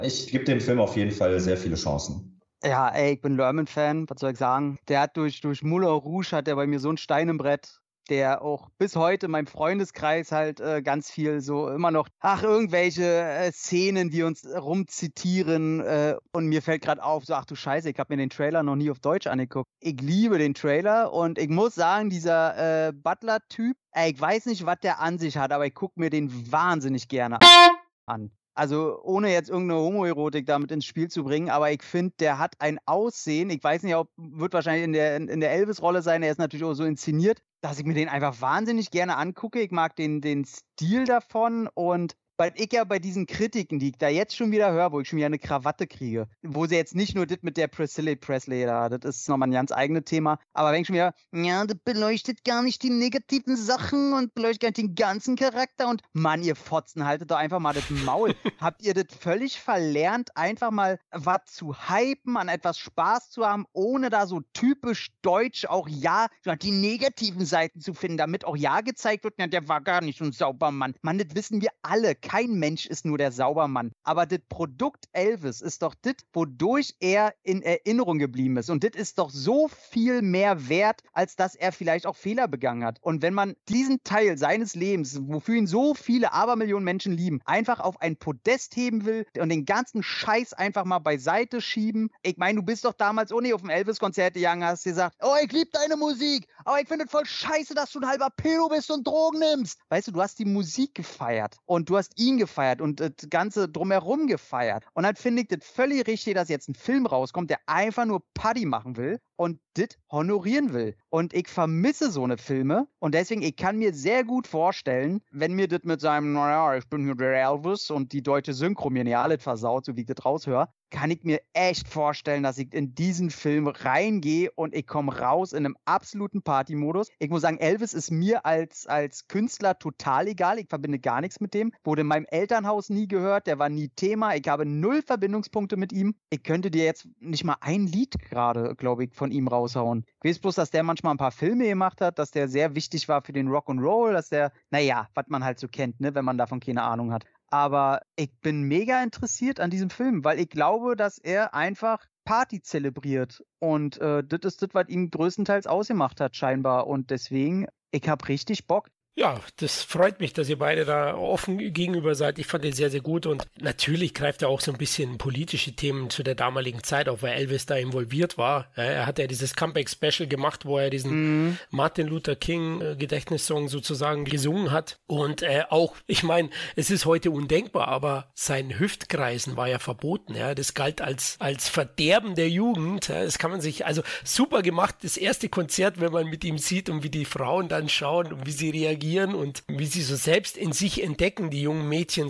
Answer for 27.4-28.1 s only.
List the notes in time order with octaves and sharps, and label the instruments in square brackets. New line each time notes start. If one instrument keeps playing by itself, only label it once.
[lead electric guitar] F4